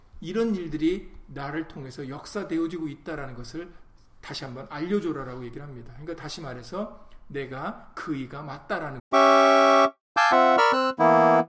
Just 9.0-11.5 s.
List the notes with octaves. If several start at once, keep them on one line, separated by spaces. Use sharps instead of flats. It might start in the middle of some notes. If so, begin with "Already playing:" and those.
C#4 G4 E5 C#6 D6
F5 G#5 A5 D6 E6 G6
C4 F4 E5 F#5
A#4 D5 B5 C#6 E6 F6
C4 E6 F#6
E3 A#3 B3 E4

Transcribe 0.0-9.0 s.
이런 일들이 나를 통해서 역사되어지고 있다라는 것을 다시 한번 알려줘라라고 얘기를 합니다. 그러니까 다시 말해서 내가 그 의가 맞다라는